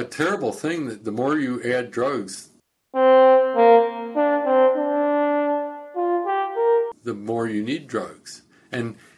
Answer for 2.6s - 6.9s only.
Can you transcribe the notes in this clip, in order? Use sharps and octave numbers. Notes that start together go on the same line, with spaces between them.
C4
A#3
D4
C4
D4
F4
G4
A#4